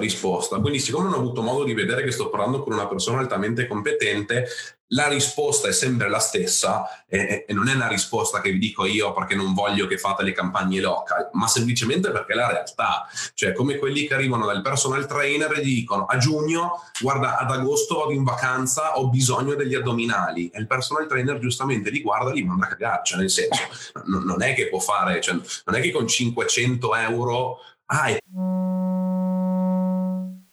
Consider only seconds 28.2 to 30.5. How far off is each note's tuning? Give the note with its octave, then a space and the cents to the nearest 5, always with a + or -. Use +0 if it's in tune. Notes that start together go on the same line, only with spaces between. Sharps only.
F#3 +0